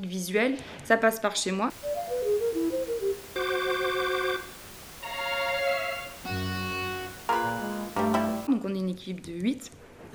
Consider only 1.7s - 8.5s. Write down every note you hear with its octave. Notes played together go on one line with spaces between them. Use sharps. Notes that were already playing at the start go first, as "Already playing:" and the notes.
D5
F5
B4
G#4
A#4
E4
C5
A#4
G4
F#4 C5 D6
C#5 F5 A#5
E5
F#2 F#4
A#3 F4 G#4 A#4 B4
A#2
G#3
G2 G3 A3 A#3
G3 A3 E4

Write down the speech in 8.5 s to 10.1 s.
Donc on est une équipe de 8.